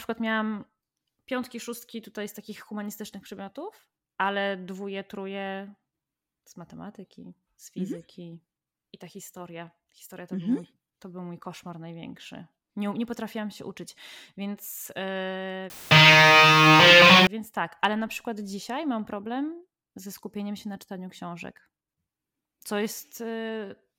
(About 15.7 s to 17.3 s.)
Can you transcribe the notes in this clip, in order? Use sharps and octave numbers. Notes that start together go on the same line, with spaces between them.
D#3
F3
F3
F#3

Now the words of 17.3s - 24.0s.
więc tak. Ale na przykład dzisiaj mam problem ze skupieniem się na czytaniu książek. Co jest yy,